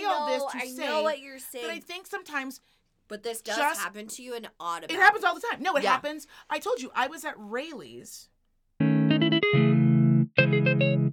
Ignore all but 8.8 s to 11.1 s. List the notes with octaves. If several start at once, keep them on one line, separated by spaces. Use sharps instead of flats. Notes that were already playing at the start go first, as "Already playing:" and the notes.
Already playing: D#3 A3 C#4
D#4
E4
E4
G#4
C#3 E3 A3
C#3 E3 G#3 C5
G#4
C5
C#5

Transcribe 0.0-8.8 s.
all this to I say know what you're that saying, I think sometimes but this does just- happen to you in automatic. it happens all the time. No, it Yeah. happens. I told you I was at Raley's,